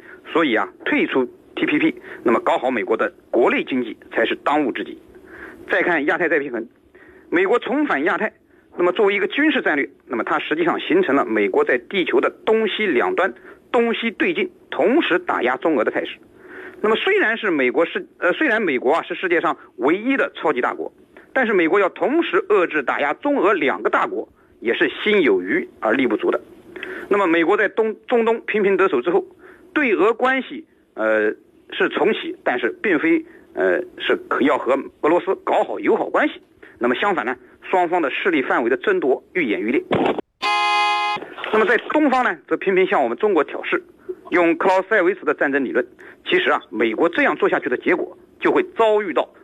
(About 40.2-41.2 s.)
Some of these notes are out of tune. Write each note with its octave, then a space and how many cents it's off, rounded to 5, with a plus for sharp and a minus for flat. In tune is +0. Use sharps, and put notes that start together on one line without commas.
F4 -5 G#4 +0